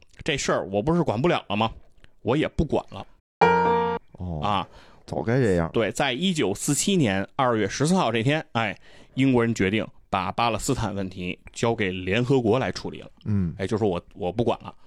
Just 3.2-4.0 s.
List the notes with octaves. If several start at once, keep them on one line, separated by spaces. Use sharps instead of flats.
F2 A#4
A#3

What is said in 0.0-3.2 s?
这事儿我不是管不了了吗？我也不管了